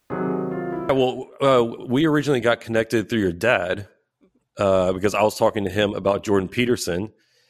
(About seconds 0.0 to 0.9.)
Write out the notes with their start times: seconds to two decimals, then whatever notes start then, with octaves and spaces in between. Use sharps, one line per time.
0.10 C3 D#3 F#3 G#4
0.51 F4
0.72 E4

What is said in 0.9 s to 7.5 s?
Well, uh, we originally got connected through your dad uh, because I was talking to him about Jordan Peterson.